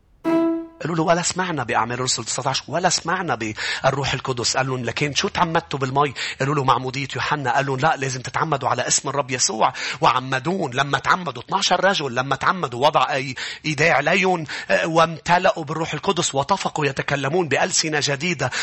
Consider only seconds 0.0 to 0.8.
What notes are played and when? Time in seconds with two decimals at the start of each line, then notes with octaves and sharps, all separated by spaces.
0.25 E4